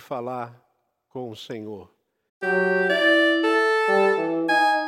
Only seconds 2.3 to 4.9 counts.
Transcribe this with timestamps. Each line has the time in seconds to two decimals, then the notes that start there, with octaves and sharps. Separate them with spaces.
2.42 F#3 G4
2.90 E4 D5
3.44 A4
3.88 G3
4.17 E3
4.49 D#4 G#5